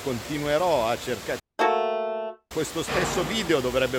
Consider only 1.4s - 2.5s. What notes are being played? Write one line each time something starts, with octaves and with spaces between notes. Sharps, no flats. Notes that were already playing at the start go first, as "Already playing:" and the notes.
A3 A#3 F#4 A4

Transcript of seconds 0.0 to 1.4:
continuerò a cercare,